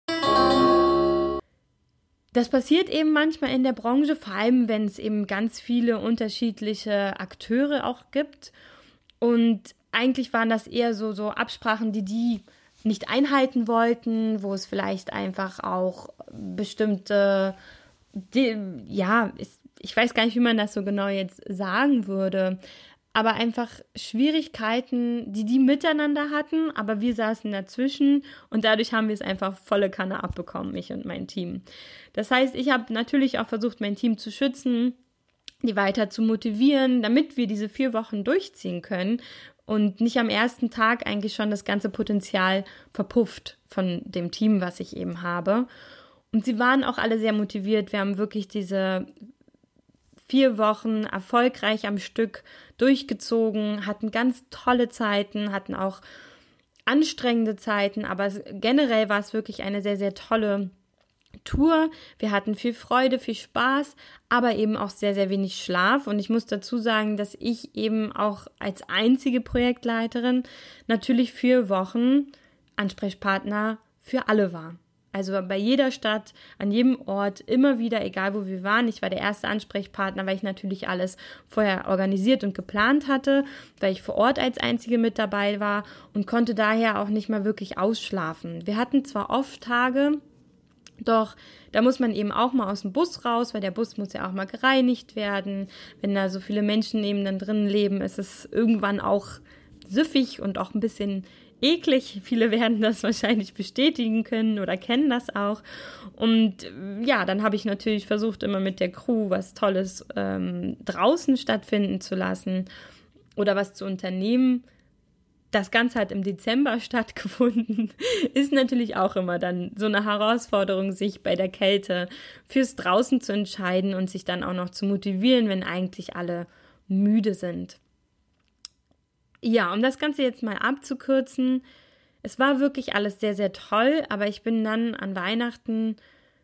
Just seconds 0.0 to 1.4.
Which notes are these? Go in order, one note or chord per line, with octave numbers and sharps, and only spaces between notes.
E4
C#2 C#4
C4
C#4
C#2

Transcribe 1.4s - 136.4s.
Das passiert eben manchmal in der Branche, vor allem wenn es eben ganz viele unterschiedliche Akteure auch gibt. Und eigentlich waren das eher so, so Absprachen, die die nicht einhalten wollten, wo es vielleicht einfach auch bestimmte, die, ja, ich weiß gar nicht, wie man das so genau jetzt sagen würde, aber einfach Schwierigkeiten, die die miteinander hatten, aber wir saßen dazwischen und dadurch haben wir es einfach volle Kanne abbekommen, ich und mein Team. Das heißt, ich habe natürlich auch versucht, mein Team zu schützen, die weiter zu motivieren, damit wir diese vier Wochen durchziehen können und nicht am ersten Tag eigentlich schon das ganze Potenzial verpufft von dem Team, was ich eben habe. Und sie waren auch alle sehr motiviert. Wir haben wirklich diese vier Wochen erfolgreich am Stück durchgezogen, hatten ganz tolle Zeiten, hatten auch anstrengende Zeiten, aber generell war es wirklich eine sehr, sehr tolle Tour. Wir hatten viel Freude, viel Spaß, aber eben auch sehr, sehr wenig Schlaf. Und ich muss dazu sagen, dass ich eben auch als einzige Projektleiterin natürlich vier Wochen Ansprechpartner für alle war. Also bei jeder Stadt, an jedem Ort, immer wieder, egal wo wir waren. Ich war der erste Ansprechpartner, weil ich natürlich alles vorher organisiert und geplant hatte, weil ich vor Ort als einzige mit dabei war und konnte daher auch nicht mal wirklich ausschlafen. Wir hatten zwar oft Tage, doch da muss man eben auch mal aus dem Bus raus, weil der Bus muss ja auch mal gereinigt werden. Wenn da so viele Menschen eben dann drinnen leben, ist es irgendwann auch süffig und auch ein bisschen eklig. Viele werden das wahrscheinlich bestätigen können oder kennen das auch. Und ja, dann habe ich natürlich versucht, immer mit der Crew was Tolles ähm, draußen stattfinden zu lassen oder was zu unternehmen. Das Ganze hat im Dezember stattgefunden. Ist natürlich auch immer dann so eine Herausforderung, sich bei der Kälte fürs Draußen zu entscheiden und sich dann auch noch zu motivieren, wenn eigentlich alle müde sind. Ja, um das Ganze jetzt mal abzukürzen, es war wirklich alles sehr, sehr toll, aber ich bin dann an Weihnachten